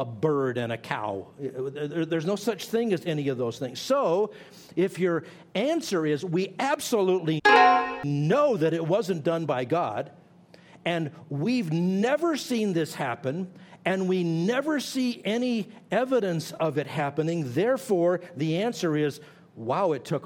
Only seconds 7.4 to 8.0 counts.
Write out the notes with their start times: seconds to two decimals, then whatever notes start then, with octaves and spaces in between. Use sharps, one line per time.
7.45 G#4
7.49 C4
7.52 A#4
7.56 F#4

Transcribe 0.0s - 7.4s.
bird and a cow. There's no such thing as any of those things. So, if your answer is we absolutely